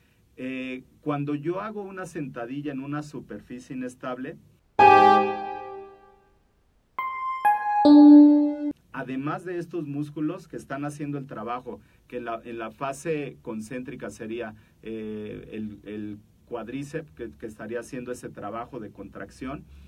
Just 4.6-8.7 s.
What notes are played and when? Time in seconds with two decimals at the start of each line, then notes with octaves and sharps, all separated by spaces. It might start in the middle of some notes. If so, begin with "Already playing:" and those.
4.79 G#2 G4 G#5
6.99 C6
7.45 G#5
7.85 D4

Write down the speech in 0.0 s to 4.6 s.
Eh, cuando yo hago una sentadilla en una superficie inestable,